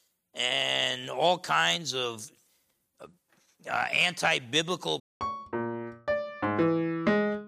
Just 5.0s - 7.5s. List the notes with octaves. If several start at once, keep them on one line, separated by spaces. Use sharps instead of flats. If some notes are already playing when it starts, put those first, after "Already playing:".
C#6
A#2
D5
G#2
E3
G#3